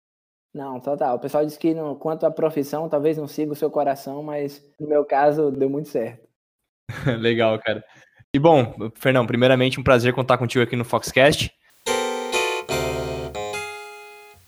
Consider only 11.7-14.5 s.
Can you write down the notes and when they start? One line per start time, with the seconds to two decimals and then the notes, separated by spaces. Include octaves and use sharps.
11.86 B3 G4 A4 A#4 C5 A#5
12.32 F4 F#4 A4 B4 D5 D#5
12.69 D2 C3 D#4 F5 D6
13.35 G#2
13.53 G#4 F5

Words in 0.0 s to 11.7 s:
Não, total. O pessoal diz que no, quanto à profissão, talvez não siga o seu coração, mas no meu caso deu muito certo. legal, cara. E bom, Fernão, primeiramente um prazer contar contigo aqui no Foxcast.